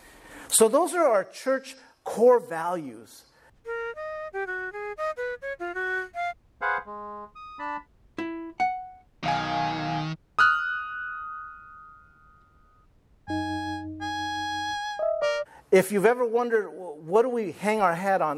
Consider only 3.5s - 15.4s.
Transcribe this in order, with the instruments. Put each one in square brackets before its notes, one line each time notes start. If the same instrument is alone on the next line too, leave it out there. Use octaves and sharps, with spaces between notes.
[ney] A#4
D#5
G4
F#4
G#4
D#5
B4
C#5
F4
F#4
F5
[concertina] G#4 B4 C5 F5 F#5
G#3
D#6
D4 A5 B5
[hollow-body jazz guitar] E4
F#5
[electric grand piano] B1 F5 G#5 [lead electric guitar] D#3
[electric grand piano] D#6 F6 F#6
[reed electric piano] F#2 D#4 [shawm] G#5
[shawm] G#5
[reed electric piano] D#5 E5
[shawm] A#4 [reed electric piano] D5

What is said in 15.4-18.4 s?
If you've ever wondered, what do we hang our hat on?